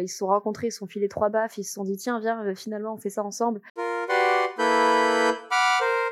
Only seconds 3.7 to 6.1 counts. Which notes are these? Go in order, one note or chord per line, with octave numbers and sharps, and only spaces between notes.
F4 A#4
F#4 G4 B4 D5 F#5 C6
A#3 E4 A4 B4 B5 G6
F#5 B5 D6 F6
A#4 C5